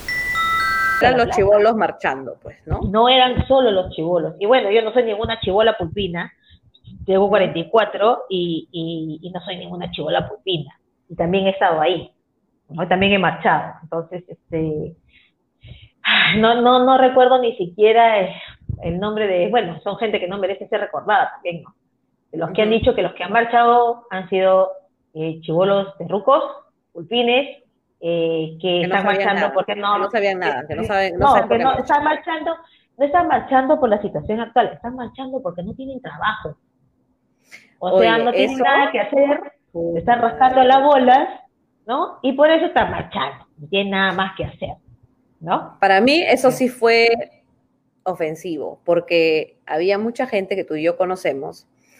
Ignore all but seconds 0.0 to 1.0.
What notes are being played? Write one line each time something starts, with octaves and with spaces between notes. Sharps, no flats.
B6
E6
G6
G6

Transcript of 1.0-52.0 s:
No eran los chivolos marchando, pues, ¿no? No eran solo los chivolos. Y bueno, yo no soy ninguna chivola pulpina, tengo 44 y, y, no soy ninguna chivola pulpina. Y también he estado ahí, ¿no? también he marchado. Entonces, este, no, no, no recuerdo ni siquiera el nombre de, bueno, son gente que no merece ser recordada también, ¿no? Los que han dicho que los que han marchado han sido eh, chivolos terrucos, pulpines, eh, que, están marchando porque no, no sabían nada, que no saben, no, que no están marchando, no están marchando por la situación actual, están marchando porque no tienen trabajo. O sea, no tienen nada que hacer, están rascando las bolas, ¿no? Y por eso están marchando, no tienen nada más que hacer, ¿no? Para mí eso sí fue ofensivo, porque había mucha gente que tú y yo conocemos